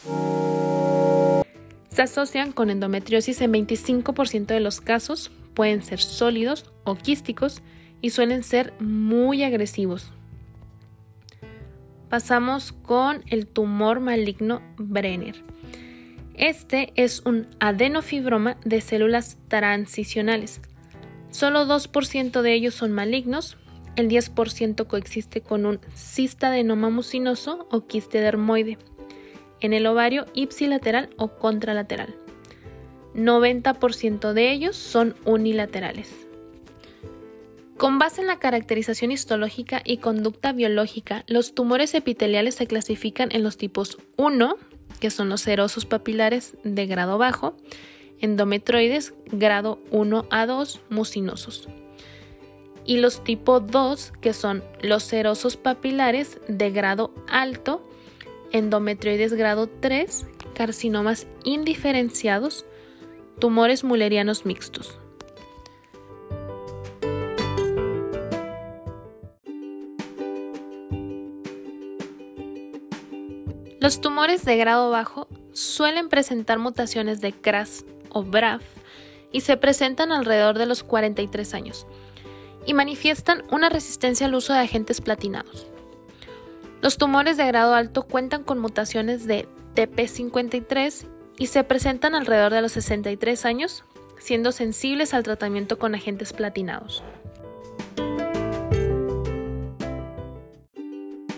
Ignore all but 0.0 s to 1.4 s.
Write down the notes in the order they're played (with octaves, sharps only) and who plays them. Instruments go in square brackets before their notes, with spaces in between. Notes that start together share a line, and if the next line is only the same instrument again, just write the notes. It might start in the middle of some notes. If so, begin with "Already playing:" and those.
[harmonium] D#3 F#3 C#4 A#4